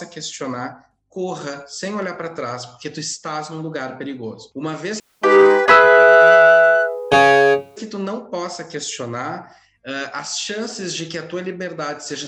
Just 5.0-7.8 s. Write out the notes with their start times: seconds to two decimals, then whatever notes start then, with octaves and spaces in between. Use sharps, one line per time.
5.23 G#3 D#4 G4 B4
5.68 G#4 B4 E5 E6 F#6
7.12 C#3 G#6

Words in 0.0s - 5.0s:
questionar, corra sem olhar para trás, porque tu estás num lugar perigoso. Uma vez